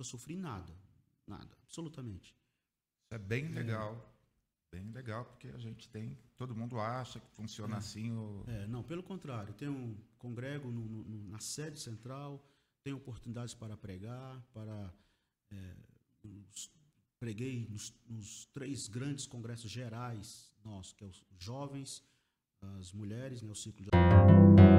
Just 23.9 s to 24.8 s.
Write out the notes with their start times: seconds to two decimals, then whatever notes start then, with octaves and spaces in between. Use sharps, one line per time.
23.93 F2
24.11 G2
24.28 E3
24.57 F#2